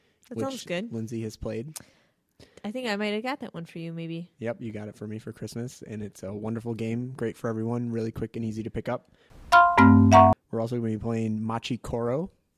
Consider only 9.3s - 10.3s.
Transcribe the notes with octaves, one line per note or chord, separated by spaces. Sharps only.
F5 B5 C6 F6
G2 A3 C4 F6
E5 F#5 A#5 C#6